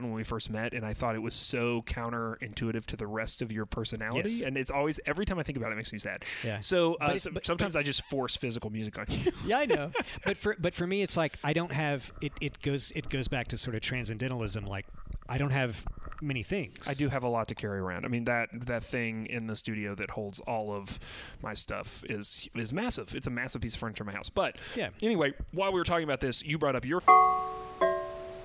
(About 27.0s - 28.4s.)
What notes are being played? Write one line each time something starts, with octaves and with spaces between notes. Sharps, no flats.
F#4 A4 F#5 C#6
F#4 D5 E5